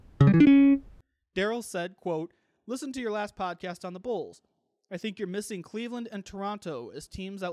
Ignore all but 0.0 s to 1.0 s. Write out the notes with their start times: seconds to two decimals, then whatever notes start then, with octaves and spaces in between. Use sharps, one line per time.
0.21 C#3
0.27 G3
0.34 E3
0.40 D4
0.47 C#4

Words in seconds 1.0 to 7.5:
Daryl said, quote, Listen to your last podcast on the Bulls. I think you're missing Cleveland and Toronto as teams that